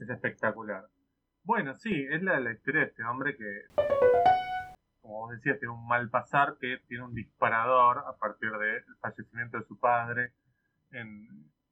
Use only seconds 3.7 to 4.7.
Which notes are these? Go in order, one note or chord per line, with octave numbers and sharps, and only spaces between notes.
D5
C#5
B4
F5
F#5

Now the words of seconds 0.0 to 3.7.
es espectacular. Bueno, sí, es la, la historia de este hombre que,